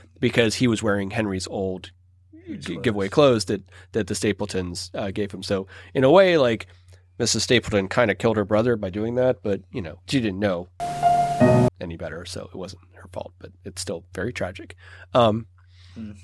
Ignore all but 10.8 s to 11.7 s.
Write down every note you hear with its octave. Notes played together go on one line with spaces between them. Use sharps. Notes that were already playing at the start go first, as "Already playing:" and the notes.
Already playing: F5
F5
B2 F#3 D#5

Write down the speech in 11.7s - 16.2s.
any better, so it wasn't her fault. But it's still very tragic. Um, Hmm.